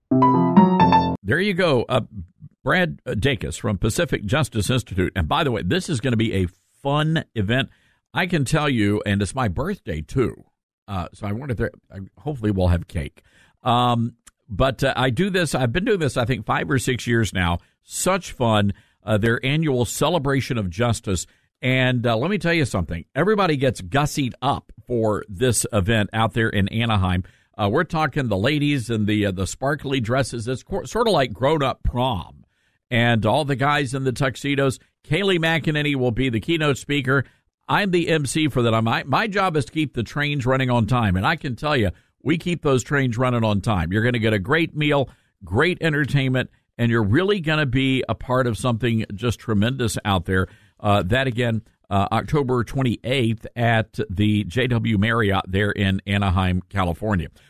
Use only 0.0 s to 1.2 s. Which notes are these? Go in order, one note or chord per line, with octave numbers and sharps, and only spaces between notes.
C3
B5
F3
F#3 A#5
F1 A5
A5